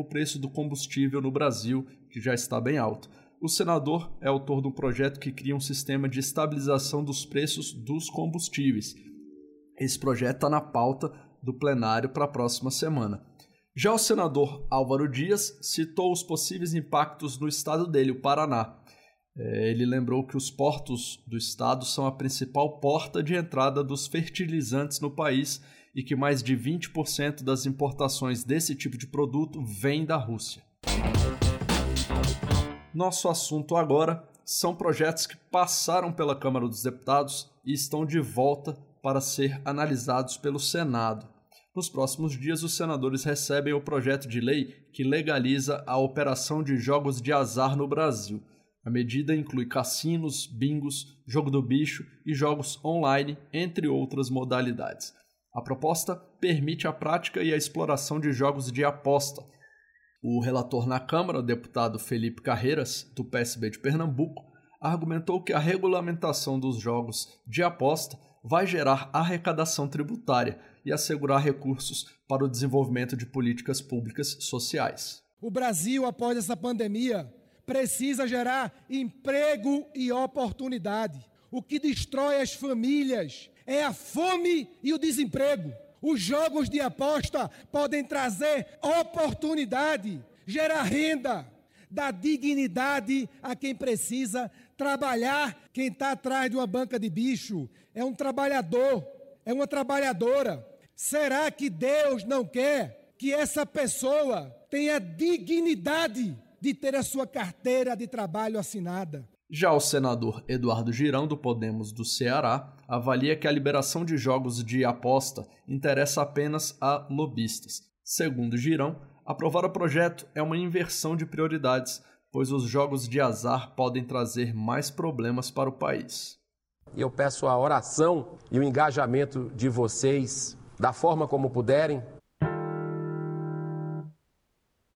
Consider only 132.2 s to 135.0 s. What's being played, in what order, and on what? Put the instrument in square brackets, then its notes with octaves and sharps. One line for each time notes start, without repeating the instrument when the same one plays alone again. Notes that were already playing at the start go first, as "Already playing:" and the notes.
[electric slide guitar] D#3 G3 F4 A4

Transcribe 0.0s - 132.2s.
preço do combustível no Brasil, que já está bem alto. O senador é autor de um projeto que cria um sistema de estabilização dos preços dos combustíveis. Esse projeto está na pauta do plenário para a próxima semana. Já o senador Álvaro Dias citou os possíveis impactos no estado dele, o Paraná. É, ele lembrou que os portos do estado são a principal porta de entrada dos fertilizantes no país e que mais de 20% das importações desse tipo de produto vem da Rússia. Nosso assunto agora são projetos que passaram pela Câmara dos Deputados e estão de volta para ser analisados pelo Senado. Nos próximos dias, os senadores recebem o projeto de lei que legaliza a operação de jogos de azar no Brasil. A medida inclui cassinos, bingos, jogo do bicho e jogos online, entre outras modalidades. A proposta permite a prática e a exploração de jogos de aposta, o relator na Câmara, o deputado Felipe Carreiras, do PSB de Pernambuco, argumentou que a regulamentação dos jogos de aposta vai gerar arrecadação tributária e assegurar recursos para o desenvolvimento de políticas públicas sociais. O Brasil, após essa pandemia, precisa gerar emprego e oportunidade. O que destrói as famílias é a fome e o desemprego. Os jogos de aposta podem trazer oportunidade, gerar renda, dar dignidade a quem precisa trabalhar. Quem está atrás de uma banca de bicho é um trabalhador, é uma trabalhadora. Será que Deus não quer que essa pessoa tenha dignidade de ter a sua carteira de trabalho assinada? Já o senador Eduardo Girão, do Podemos do Ceará, avalia que a liberação de jogos de aposta interessa apenas a lobistas. Segundo Girão, aprovar o projeto é uma inversão de prioridades, pois os jogos de azar podem trazer mais problemas para o país. Eu peço a oração e o engajamento de vocês, da forma como puderem,